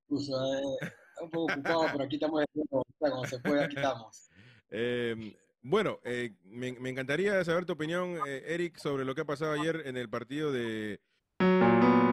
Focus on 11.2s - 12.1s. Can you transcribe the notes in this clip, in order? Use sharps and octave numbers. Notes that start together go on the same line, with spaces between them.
F#3
A#2
B3